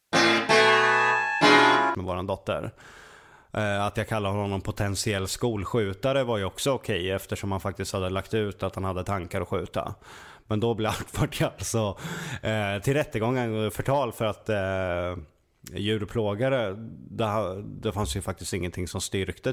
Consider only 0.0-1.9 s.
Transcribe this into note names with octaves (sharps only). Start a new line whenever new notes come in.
A2 C4 D#5 F5 G#5
B2 A3 G#5 A5
B2 G#3 C#4 D4 E4 F4